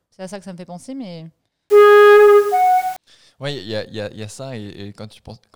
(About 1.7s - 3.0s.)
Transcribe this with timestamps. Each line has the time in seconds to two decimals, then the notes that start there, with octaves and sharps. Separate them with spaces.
1.71 G#4
2.52 F#5